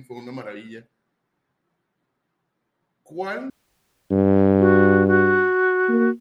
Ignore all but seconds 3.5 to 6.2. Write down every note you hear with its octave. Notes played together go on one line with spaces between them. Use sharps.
G2
F#4
F#4
A#3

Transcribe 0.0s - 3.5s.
fue una maravilla. ¿Cuál